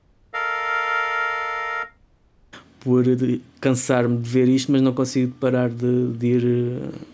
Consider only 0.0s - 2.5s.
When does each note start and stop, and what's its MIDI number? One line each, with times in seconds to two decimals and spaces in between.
0.34 1.82 69
0.34 1.82 70
0.34 1.82 75
0.34 1.82 77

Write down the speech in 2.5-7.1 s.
por cansar-me de ver isto, mas não consigo parar de, de ir eh,